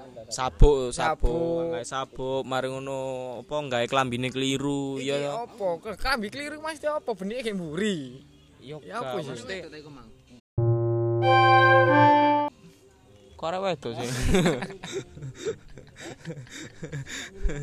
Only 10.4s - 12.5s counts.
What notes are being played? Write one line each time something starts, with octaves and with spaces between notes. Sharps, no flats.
A#2
C5 G5
D4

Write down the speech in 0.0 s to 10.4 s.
sabuk Sabuk. gawe sabuk mari ngono apa gawe klambine keliru Iki ya opo? Klambi keliru mesti opo benike kayak mburi. ya Ya apa sih? mesti